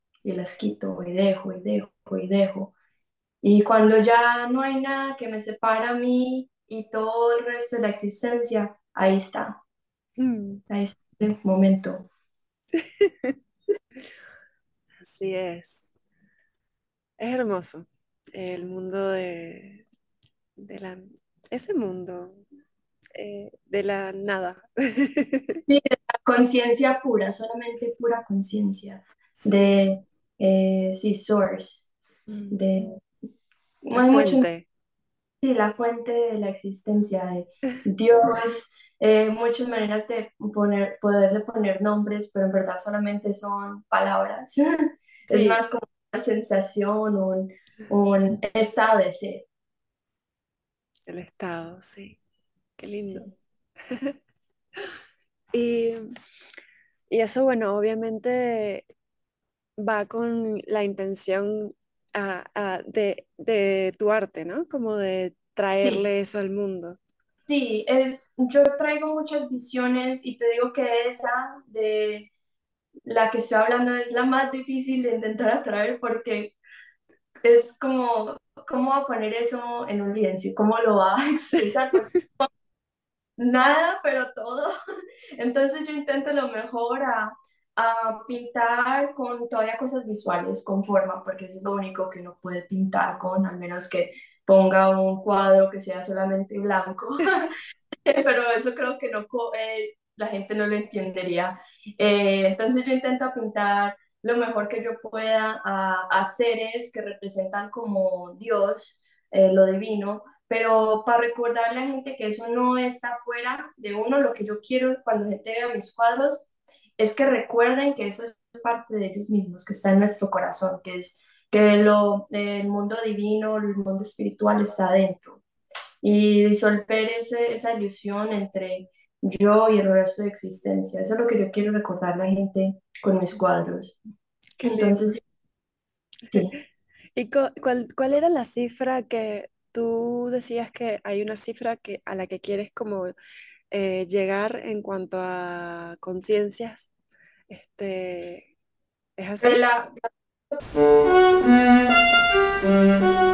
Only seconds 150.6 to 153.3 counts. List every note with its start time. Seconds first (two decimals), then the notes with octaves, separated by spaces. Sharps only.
150.75 D3
151.07 F#4
151.44 B3
151.92 F5
152.31 G4
152.65 G3
153.03 F#4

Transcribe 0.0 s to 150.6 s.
y las quito y dejo y dejo y dejo. Y cuando ya no hay nada que me separa a mí y todo el resto de la existencia, ahí está, Mm, ahí está el momento. Así es. Es hermoso el mundo de, de la, ese mundo eh, de la nada. Sí, de la conciencia pura, solamente pura conciencia, de, eh, sí, source, Mm. de, La hay mucho, fuente. sí, la fuente de la existencia, de Dios, eh, muchas maneras de poner, poderle poner nombres, pero en verdad solamente son palabras. Es más como una sensación, un, un estado de ser. el estado, sí. Qué lindo. Sí, Y, y eso, bueno, obviamente va con la intención a- a- de, de tu arte, ¿no? Como de sí, traerle eso al mundo. sí, es, yo traigo muchas visiones y te digo que esa de la que estoy hablando es la más difícil de intentar atraer porque es como, ¿cómo va a poner eso en un lienzo? ¿Cómo lo va a expresar? Nada, pero todo. Entonces yo intento lo mejor a, a pintar con todavía cosas visuales, con forma, porque eso es lo único que uno puede pintar con, al menos que ponga un cuadro que sea solamente blanco. pero eso creo que no, eh, la gente no lo entendería. Eh, entonces yo intento pintar lo mejor que yo pueda a, a seres que representan como Dios, eh, lo divino, pero para recordarle a la gente que eso no está fuera de uno, lo que yo quiero cuando gente vea mis cuadros es que recuerden que eso es parte de ellos mismos, que está en nuestro corazón, que es que lo, el mundo divino, el mundo espiritual está adentro y disolver ese, esa ilusión entre yo y el resto de existencia. Eso es lo que yo quiero recordar a la gente con mis cuadros. Qué lindo. Entonces, sí, ¿Y cu- cuál, cuál era la cifra que tú decías que hay una cifra que, a la que quieres como eh, llegar en cuanto a conciencias? Este, ¿es así? la, la-